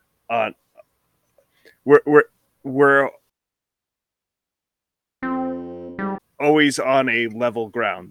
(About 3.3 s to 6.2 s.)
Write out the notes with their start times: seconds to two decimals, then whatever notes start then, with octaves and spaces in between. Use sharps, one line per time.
5.23 F2 C4
5.99 G#2 G3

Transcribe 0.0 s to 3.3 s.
on we're we're we're